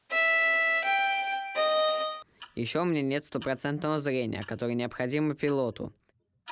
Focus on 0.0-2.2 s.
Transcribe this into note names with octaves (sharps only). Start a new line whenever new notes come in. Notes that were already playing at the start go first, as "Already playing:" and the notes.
E5
G5
D#5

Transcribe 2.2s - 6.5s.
Еще у меня нет стопроцентного зрения, которое необходимо пилоту.